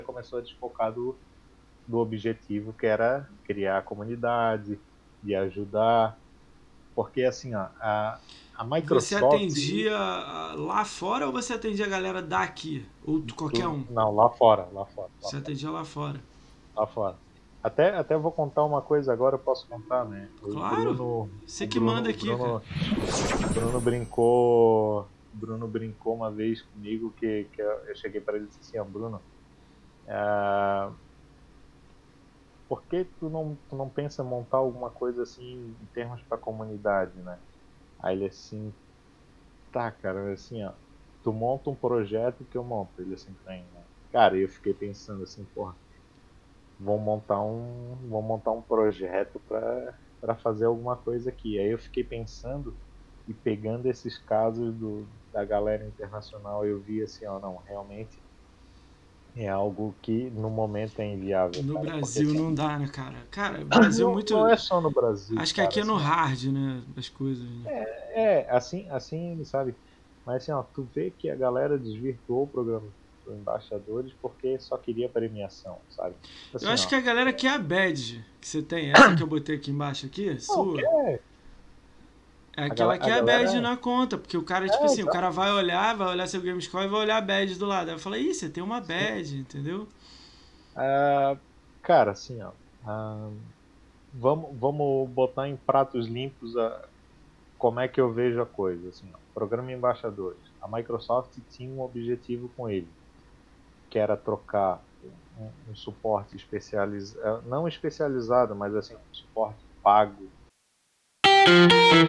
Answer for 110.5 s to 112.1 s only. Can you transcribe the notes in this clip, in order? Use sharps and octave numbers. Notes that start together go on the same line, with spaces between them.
G4
F3
A#4
E3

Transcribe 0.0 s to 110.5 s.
começou a desfocar do, do objetivo que era criar a comunidade, de ajudar, porque assim, ó, a, a Microsoft... Você atendia lá fora ou você atendia a galera daqui? Ou de qualquer um? Não, lá fora, lá fora. Lá, Você atendia lá fora. lá fora. Até, até vou contar uma coisa agora, eu posso contar, né? O Claro. Bruno, Você que Bruno- manda aqui, Bruno, Bruno brincou. Bruno brincou uma vez comigo que, que eu cheguei para ele e disse assim, Bruno, ah, por que tu não, tu não pensa em montar alguma coisa assim em termos para a comunidade, né? Aí ele assim, tá, cara, assim, ó, tu monta um projeto que eu monto, ele assim mim, né? Cara, eu fiquei pensando assim, porra, vou montar um, vou montar um projeto para fazer alguma coisa aqui. Aí eu fiquei pensando e pegando esses casos do, da galera internacional, eu vi assim, ó, não, realmente é algo que no momento é inviável. No cara, porque, Brasil assim, não dá, né, cara? Cara, o Brasil é não, muito. não é só no Brasil. Acho que cara, aqui é no assim, hard, né? As coisas. Né? É, assim, assim, sabe? Mas assim, ó, tu vê que a galera desvirtuou o programa dos embaixadores porque só queria premiação, sabe? Assim, eu acho ó, que a galera quer a badge que você tem, essa que eu botei aqui embaixo aqui, sua. quer, É aquela A que é a galera- badge na conta, porque o cara, tipo É, assim, o exato. cara vai olhar, vai olhar seu game score e vai olhar a badge do lado. Aí fala, ih, você tem uma badge, entendeu? Ah, cara, assim, ó. ah, vamos, vamos botar em pratos limpos a, como é que eu vejo a coisa. Assim, ó. Programa Embaixadores. A Microsoft tinha um objetivo com ele, que era trocar um, um suporte especializado, não especializado, mas assim, um suporte pago